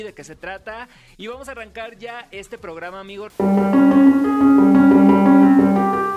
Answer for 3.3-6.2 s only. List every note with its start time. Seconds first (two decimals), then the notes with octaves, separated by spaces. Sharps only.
3.40 G3
3.57 G3
3.73 C#4
3.91 C#4
4.07 C#4
4.24 G#4
4.41 C#4
4.58 G3
4.75 C#4
4.91 G3
5.09 G3
5.26 C#4
5.43 C4
5.59 G3
5.76 G4
5.93 G4